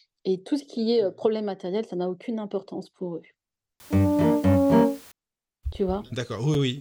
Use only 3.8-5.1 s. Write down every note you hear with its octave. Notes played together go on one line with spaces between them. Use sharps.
G2 D4
E3 G3 A#3
G2 C#4
E3 G3 A#3